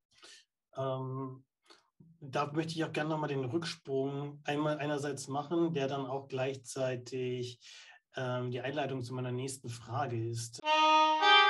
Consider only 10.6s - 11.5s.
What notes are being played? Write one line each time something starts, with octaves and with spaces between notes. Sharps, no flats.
D#4
G4 G#4 G5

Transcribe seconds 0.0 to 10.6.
Ähm, da möchte ich auch gerne nochmal den Rücksprung einmal einerseits machen, der dann auch gleichzeitig ähm, die Einleitung zu meiner nächsten Frage ist.